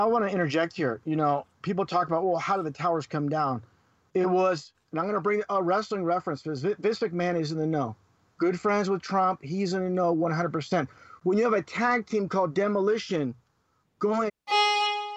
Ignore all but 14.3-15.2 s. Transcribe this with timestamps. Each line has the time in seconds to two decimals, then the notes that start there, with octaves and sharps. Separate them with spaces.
14.50 G#4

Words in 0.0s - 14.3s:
want to interject here. You know, people talk about, well, how did the towers come down? It was, and I'm going to bring a wrestling reference because Vince McMahon is in the know. Good friends with Trump, he's in the know 100%. When you have a tag team called Demolition, going